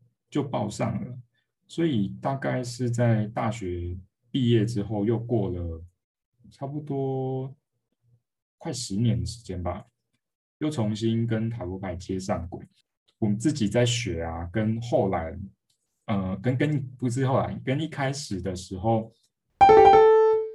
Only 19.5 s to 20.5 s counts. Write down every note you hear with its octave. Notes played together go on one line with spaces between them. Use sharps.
G5
A4
G4
G5
A4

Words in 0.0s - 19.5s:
就报上了。所以大概是在大学毕业之后，又过了差不多快十年的时间吧，又重新跟塔罗牌接上轨。我们自己在学啊，跟后来，呃，跟跟不是后来，跟一开始的时候，